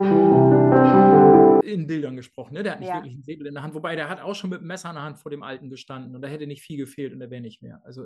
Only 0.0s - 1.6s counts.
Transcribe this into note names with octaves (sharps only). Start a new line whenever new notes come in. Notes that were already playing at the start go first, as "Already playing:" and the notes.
Already playing: G3
E3
C3
D4
C4
G3
D3
E4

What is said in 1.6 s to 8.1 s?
in Bildern gesprochen, ne? Der hat nicht ja. wirklich einen Säbel in der Hand, wobei der hat auch schon mit dem Messer in der Hand vor dem Alten gestanden und da hätte nicht viel gefehlt und er wäre nicht mehr. Also